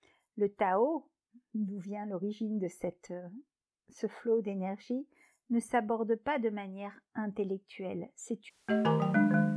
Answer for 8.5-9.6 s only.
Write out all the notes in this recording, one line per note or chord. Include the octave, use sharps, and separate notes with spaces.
A3 G4 D#5
D#3 A#4 G#5 A#5 D6
F#3 G5
G#3 D4
D#3 G#3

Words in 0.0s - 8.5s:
Le Tao, d'où vient l'origine de cette, ce flot d'énergie, ne s'aborde pas de manière intellectuelle, c'est